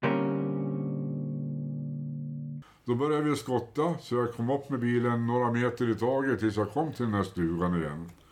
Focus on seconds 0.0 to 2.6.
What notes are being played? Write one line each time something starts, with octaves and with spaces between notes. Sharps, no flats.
A#2 D3 G3 C4 C#4 A#4